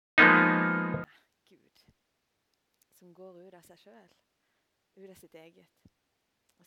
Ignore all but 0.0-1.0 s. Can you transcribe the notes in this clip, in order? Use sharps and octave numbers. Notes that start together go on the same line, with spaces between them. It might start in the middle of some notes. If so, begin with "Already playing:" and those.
F3 G#3 A#3 B3 D#4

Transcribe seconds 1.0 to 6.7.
er, Gud. Som går ut av seg sjøl, ut av sitt eget. Og